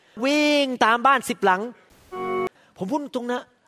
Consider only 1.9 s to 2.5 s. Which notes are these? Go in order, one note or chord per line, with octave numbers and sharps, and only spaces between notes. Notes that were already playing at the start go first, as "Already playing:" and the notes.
C#3 F#3 A#3 F#4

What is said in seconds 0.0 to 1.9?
วิ่งตามบ้านสิบหลัง